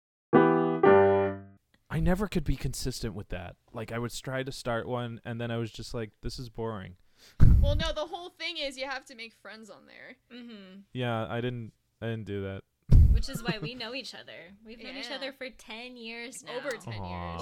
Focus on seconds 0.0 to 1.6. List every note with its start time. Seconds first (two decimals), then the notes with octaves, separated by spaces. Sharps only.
0.33 E3 B3 G4
0.83 G2 G3 D4 G4